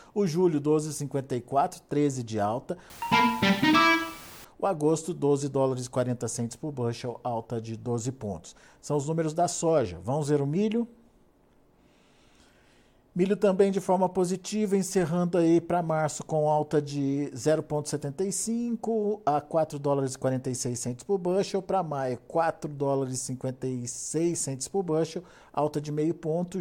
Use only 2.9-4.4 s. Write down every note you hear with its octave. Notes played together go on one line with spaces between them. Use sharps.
A#5
A#3 A5 B5
G3
D#4
E4 D6 E6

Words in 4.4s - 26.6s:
O agosto, 12 dólares e 40 centos por bushel, alta de 12 pontos. São os números da soja. Vamos ver o milho. Milho também de forma positiva, encerrando aí para março com alta de 0,75 a 4 dólares e 46 centos por bushel. Para maio, 4 dólares e 56 centos por bushel, alta de meio ponto.